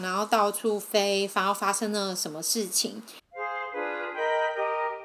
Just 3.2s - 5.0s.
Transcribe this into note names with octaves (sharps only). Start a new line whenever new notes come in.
G#4 C5 F5
D4 F4 G#4 B4
A#4 D#5 G5 B5
G4 A#4 D#5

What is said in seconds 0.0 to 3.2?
然后到处飞，然后发生了什么事情？